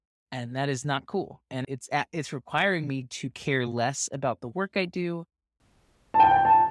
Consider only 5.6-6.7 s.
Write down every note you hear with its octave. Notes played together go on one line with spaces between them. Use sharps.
A5
G5
G5
A5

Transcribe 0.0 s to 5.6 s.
And that is not cool. And it's it's requiring me to care less about the work I do,